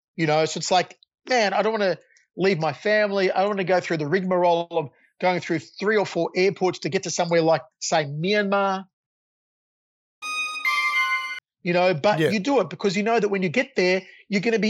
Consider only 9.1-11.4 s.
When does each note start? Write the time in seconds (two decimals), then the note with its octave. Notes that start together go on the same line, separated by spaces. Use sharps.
10.22 D#6
10.65 C6 D6 C7
10.96 F#6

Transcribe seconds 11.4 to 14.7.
you know, but yeah. you do it because you know that when you get there, you're going to be